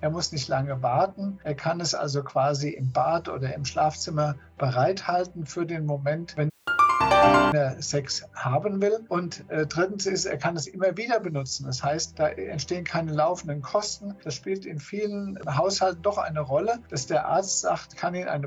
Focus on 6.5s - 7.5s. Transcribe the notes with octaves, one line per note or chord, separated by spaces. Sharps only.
F6
D6
C6
C2 A5
D5 G5
C3 G3 D4 F5 A5
C6 F6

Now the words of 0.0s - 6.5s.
Er muss nicht lange warten. Er kann es also quasi im Bad oder im Schlafzimmer bereithalten für den Moment, wenn